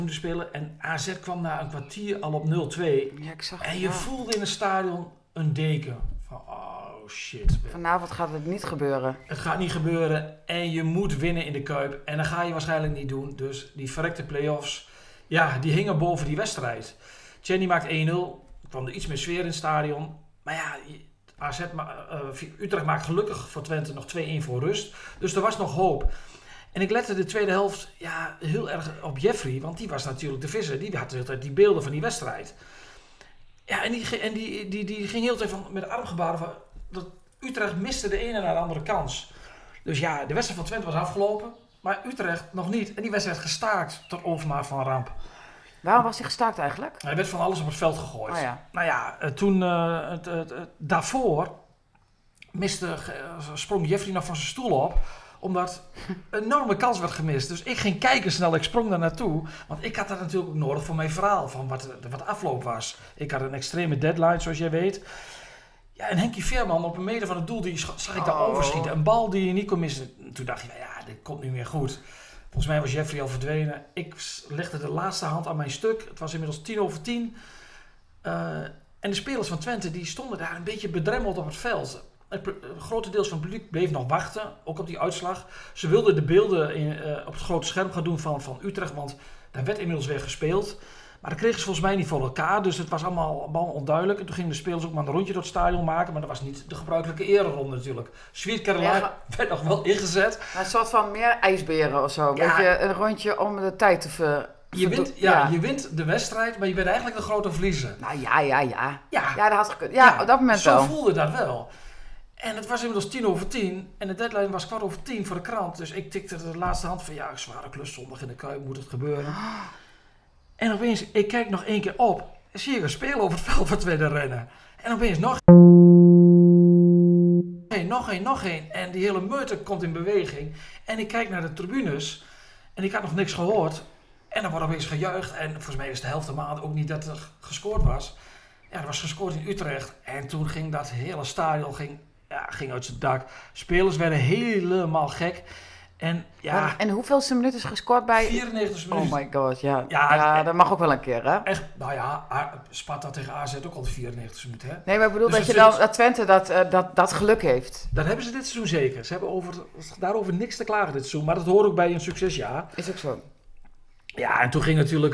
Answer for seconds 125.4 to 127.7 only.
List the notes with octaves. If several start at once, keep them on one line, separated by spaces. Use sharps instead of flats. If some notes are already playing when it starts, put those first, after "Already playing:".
F3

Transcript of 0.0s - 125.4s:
minuten spelen. En AZ kwam na een kwartier al op 0-2. Ja, ik zag en je voelde in het stadion een deken. Van, oh shit. Vanavond gaat het niet gebeuren. Het gaat niet gebeuren en je moet winnen in de Kuip. En dat ga je waarschijnlijk niet doen. Dus die verrekte play-offs, ja, die hingen boven die wedstrijd. Jenny maakt 1-0. kwam er iets meer sfeer in het stadion. Maar ja, AZ, uh, Utrecht maakt gelukkig voor Twente nog 2-1 voor rust. Dus er was nog hoop. En ik lette de tweede helft ja, heel erg op Jeffrey. Want die was natuurlijk de visser. Die had altijd die beelden van die wedstrijd. Ja, en die, en die, die, die ging heel tijd van, met armgebaren van dat Utrecht miste de ene naar de andere kans. Dus ja, de wedstrijd van Twente was afgelopen. Maar Utrecht nog niet. En die wedstrijd gestaakt tot overmaat van ramp. Waarom was hij gestaakt eigenlijk? Hij werd van alles op het veld gegooid. Oh ja. Nou ja, eh, toen uh, het, het, het, daarvoor miste, sprong Jeffrey nog van zijn stoel op omdat een enorme kans werd gemist. Dus ik ging kijken snel, ik sprong daar naartoe. Want ik had dat natuurlijk ook nodig voor mijn verhaal, van wat, wat afloop was. Ik had een extreme deadline, zoals jij weet. Ja, en Henkie Veerman op een meter van het doel, die zag ik daar oh. overschieten. Een bal die je niet kon missen. Toen dacht je, ja, dit komt nu meer goed. Volgens mij was Jeffrey al verdwenen. Ik legde de laatste hand aan mijn stuk. Het was inmiddels tien over tien. Uh, en de spelers van Twente die stonden daar een beetje bedremmeld op het veld. Het grote deel van het publiek bleef nog wachten, ook op die uitslag. Ze wilden de beelden in, uh, op het grote scherm gaan doen van, van Utrecht, want daar werd inmiddels weer gespeeld. Maar dat kregen ze volgens mij niet voor elkaar. Dus het was allemaal, allemaal onduidelijk. En toen gingen de spelers ook maar een rondje door het stadion maken. Maar dat was niet de gebruikelijke ereronde natuurlijk. Sweet Caroline ja, werd nog wel ingezet. een soort van meer ijsberen of zo. Ja. Beetje een rondje om de tijd te ver... Je wint, ja, ja, je wint de wedstrijd, maar je bent eigenlijk de grote verliezer. Nou ja, ja, ja. Ja, ja dat had gekund. Ja, op dat moment zo wel. Zo voelde dat wel. En het was inmiddels tien over tien. En de deadline was kwart over tien voor de krant. Dus ik tikte de laatste hand van... Ja, zware klus zondag in de Kuip, moet het gebeuren. En opeens, ik kijk nog één keer op. Zie je een spelen over het veld van rennen. En opeens nog